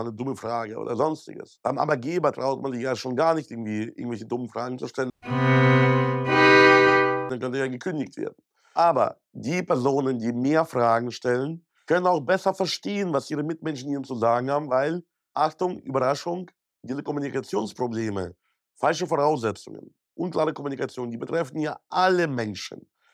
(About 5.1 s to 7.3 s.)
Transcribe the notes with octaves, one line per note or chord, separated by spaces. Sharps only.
C3 B3
D#4 G4 B4